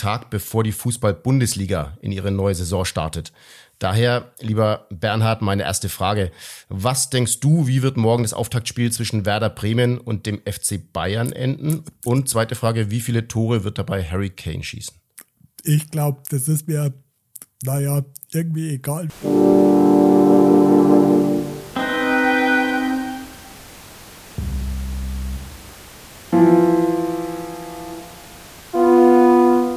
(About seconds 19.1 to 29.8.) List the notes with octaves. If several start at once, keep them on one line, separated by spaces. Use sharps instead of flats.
A#2 D3 G3
C4 D#4 B4 G5
C2
E3 F3
B3 F4